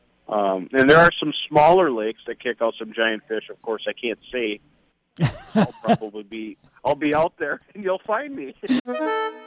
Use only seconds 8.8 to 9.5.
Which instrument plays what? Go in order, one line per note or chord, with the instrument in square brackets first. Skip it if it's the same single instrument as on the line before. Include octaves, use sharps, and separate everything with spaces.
[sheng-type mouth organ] B3
D#5
D#4
A4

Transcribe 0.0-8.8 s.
Um, and there are some smaller lakes that kick out some giant fish. Of course, I can't say. I'll probably be I'll be out there and you'll find me.